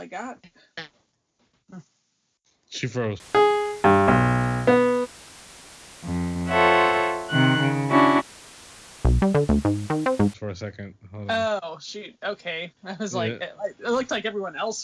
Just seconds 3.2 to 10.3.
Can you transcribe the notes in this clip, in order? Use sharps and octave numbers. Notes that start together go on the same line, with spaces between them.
G#4
G2
B1
B3
F2
F4 A4 C5 C#5 E5 F#5
C3 D#3 F#6
C#3
C#4 D4 E4 F#4
B1
G3
D3
D2
G#2
D#3
C4
G#2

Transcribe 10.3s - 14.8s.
for a second. Hold on. Oh she Okay, I was like, Yeah. it, it looked like everyone else